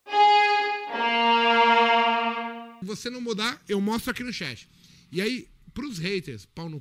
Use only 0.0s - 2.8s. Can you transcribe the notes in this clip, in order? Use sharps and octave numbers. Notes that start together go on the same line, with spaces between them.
G#4
A#3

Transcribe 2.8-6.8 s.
você não mudar, eu mostro aqui no chat. E aí, pros haters, pau no